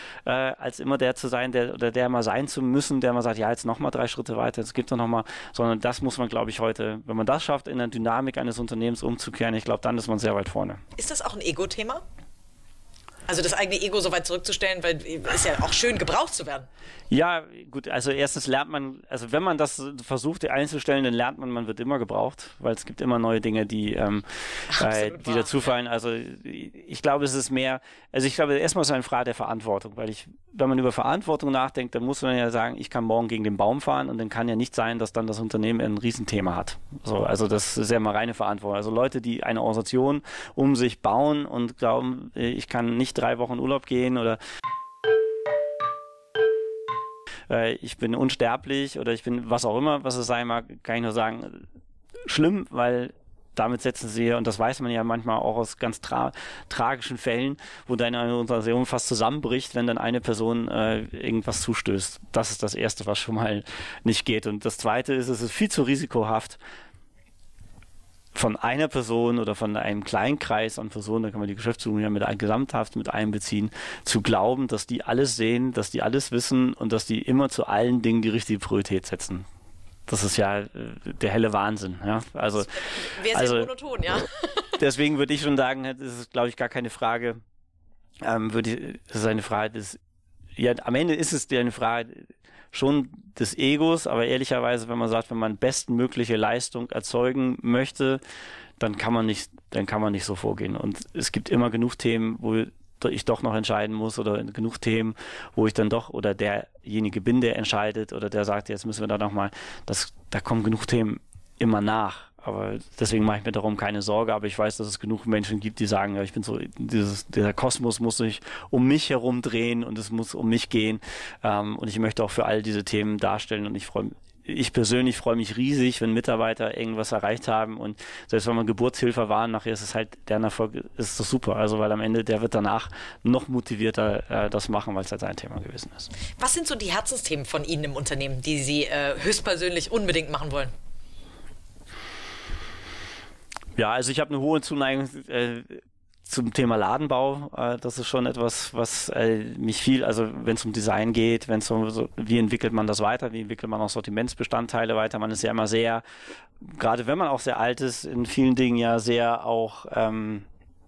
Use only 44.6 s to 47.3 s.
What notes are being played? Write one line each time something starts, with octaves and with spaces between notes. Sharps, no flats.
C6
A4
D5
D6
A4
C6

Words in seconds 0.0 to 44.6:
äh, als immer der zu sein, der oder der mal sein zu müssen, der mal sagt, ja, jetzt nochmal drei Schritte weiter, jetzt gibt es noch mal, sondern das muss man, glaube ich, heute, wenn man das schafft, in der Dynamik eines Unternehmens umzukehren, ich glaube, dann ist man sehr weit vorne. Ist das auch ein Ego-Thema? Also das eigene Ego so weit zurückzustellen, weil es ja auch schön gebraucht zu werden. Ja, gut, also erstens lernt man, also wenn man das versucht einzustellen, dann lernt man, man wird immer gebraucht, weil es gibt immer neue Dinge, die, ähm, äh, die wahr, dazufallen. Also ich glaube, es ist mehr, also ich glaube, erstmal ist es eine Frage der Verantwortung, weil ich, wenn man über Verantwortung nachdenkt, dann muss man ja sagen, ich kann morgen gegen den Baum fahren und dann kann ja nicht sein, dass dann das Unternehmen ein Riesenthema hat. So, also das ist ja mal reine Verantwortung. Also Leute, die eine Organisation um sich bauen und glauben, ich kann nicht drei Wochen Urlaub gehen oder